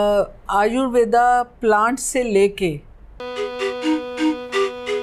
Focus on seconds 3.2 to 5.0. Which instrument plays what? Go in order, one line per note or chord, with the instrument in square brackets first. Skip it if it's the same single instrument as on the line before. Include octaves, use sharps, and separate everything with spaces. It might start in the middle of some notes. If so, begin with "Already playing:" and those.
Already playing: [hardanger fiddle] B3
[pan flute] G#4
G4
D#4
D#4
[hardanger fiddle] B3 [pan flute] G4
[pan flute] G#4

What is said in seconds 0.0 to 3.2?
Ayurveda plant से लेके